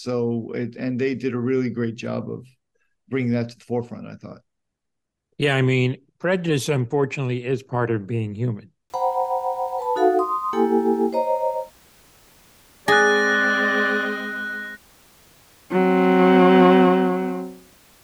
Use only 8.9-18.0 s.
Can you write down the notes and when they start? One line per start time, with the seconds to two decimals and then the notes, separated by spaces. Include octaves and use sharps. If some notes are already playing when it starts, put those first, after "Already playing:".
8.94 C5 F#5 G5 A#5 B5
9.78 B4 A5 B5
9.96 D#4 F#4 A4 F5 F#5
10.19 C6 D#6
10.53 A#3 E4 G4 A4 G5 G#5
11.13 C5 C#5 D#5 A#5
12.88 G#3 C4 G#4 D5 D#5 F#6 A#6
15.72 F#3 C4